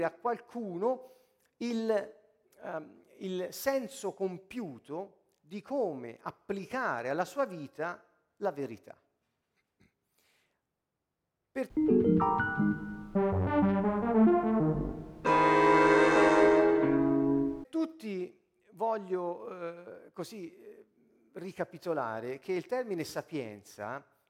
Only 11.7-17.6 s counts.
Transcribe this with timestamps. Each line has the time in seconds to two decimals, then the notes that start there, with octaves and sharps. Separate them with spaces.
11.77 D#4
11.88 G3 B3 F#4 G#4 A4
12.04 F3 G#3 D#4 A#4
12.20 G5 A#5 B5 D6 E6
12.40 F#6
12.58 D#3 G#3 D#4
13.15 G3
13.32 F#2
13.47 D4
13.62 G3
13.83 G#3
14.02 A#3
14.14 A3
14.27 F4
14.43 A3
14.60 D#3
14.74 G1
15.26 E2 G#2 D#3 E4 G#4 B4 C5
16.16 D#4
16.83 C#3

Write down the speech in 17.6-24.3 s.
tutti voglio eh, così eh, ricapitolare che il termine sapienza,